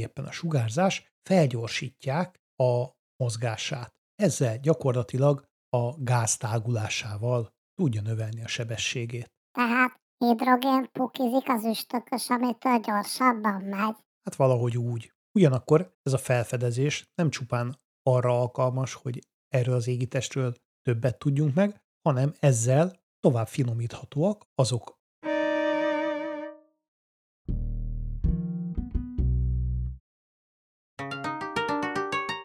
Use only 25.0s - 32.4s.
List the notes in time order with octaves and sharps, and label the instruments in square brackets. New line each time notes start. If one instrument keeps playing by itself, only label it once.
[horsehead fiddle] D#4 D5
[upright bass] D#1
D#3 F3
B3
B3
B1
[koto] C#3
F5
D#4
G4
A#4
D4
F#4
G4
C#5
A#5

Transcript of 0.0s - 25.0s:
éppen a sugárzás, felgyorsítják a mozgását. Ezzel gyakorlatilag a gáz tágulásával tudja növelni a sebességét. Tehát hidrogén pukizik az üstökös, amitől gyorsabban megy. Hát valahogy úgy. Ugyanakkor ez a felfedezés nem csupán arra alkalmas, hogy erről az égitestről többet tudjunk meg, hanem ezzel tovább finomíthatóak azok